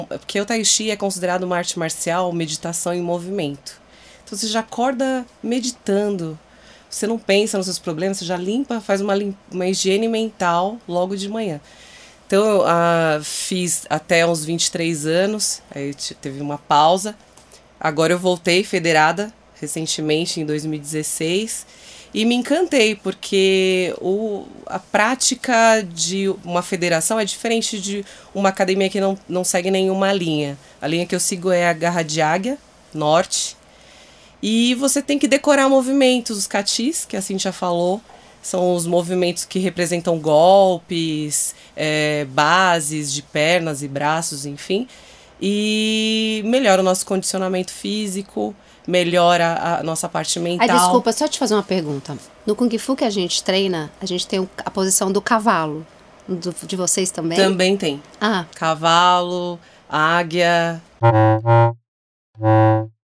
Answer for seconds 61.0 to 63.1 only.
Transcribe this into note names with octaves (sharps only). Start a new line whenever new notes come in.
A#2
A2
A#2
A2